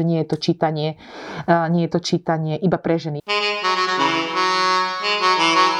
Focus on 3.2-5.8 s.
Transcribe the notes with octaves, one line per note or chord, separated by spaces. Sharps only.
G#3
G#3
F#3
F#3
F#3
C#3 E3
F#3
G#3
F#3
E3
F#3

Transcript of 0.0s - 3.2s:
nie je to čítanie, nie je to čítanie iba pre ženy.